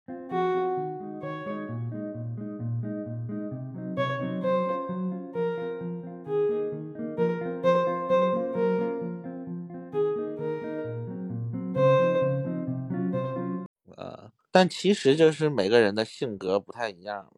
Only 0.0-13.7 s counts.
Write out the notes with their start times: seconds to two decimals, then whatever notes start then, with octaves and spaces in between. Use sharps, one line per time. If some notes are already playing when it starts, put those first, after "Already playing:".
0.08 C4 F4
0.31 F3 F#4
0.54 C4 F4
0.77 D#3
1.00 G#3 D#4
1.23 D#3 C#5
1.46 G#3 D#4
1.69 A#2
1.92 G#3 D#4
2.15 A#2
2.37 G#3 D#4
2.60 A#2
2.83 G#3 D#4
3.06 A#2
3.29 G#3 D#4
3.51 C3
3.75 F#3 C4 D#4
3.97 C3 C#5
4.20 F#3 C4 D#4
4.43 F#3 C5
4.66 C#4 F4
4.89 F#3
5.11 C#4 F4
5.35 F3 A#4
5.58 C4 F4
5.81 F3
6.03 C4 F4
6.26 D#3 G#4
6.49 A#3 D#4
6.72 D#3
6.95 A#3 D#4
7.18 F3 A#4
7.41 C4 F4
7.64 F3 C5
7.87 C4 F4
8.10 F#3 C5
8.33 A#3 C#4 F4
8.55 F#3 A#4
8.78 A#3 C#4 F4
9.01 F3
9.24 C4 F4
9.47 F3
9.70 C4 F4
9.93 D#3 G#4
10.16 A#3 D#4
10.39 D#3 A#4
10.61 A#3 D#4
10.84 A#2
11.07 F#3 C4
11.30 A#2
11.53 F#3 C4
11.76 C#3 C5
11.99 F3 C4 D#4
12.21 C#3
12.44 F3 C4 D#4
12.67 C3
12.90 F#3 C#4 F4
13.13 C3 C5
13.36 F#3 C#4 F4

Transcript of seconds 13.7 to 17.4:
啊，但其实就是每个人的性格不太一样。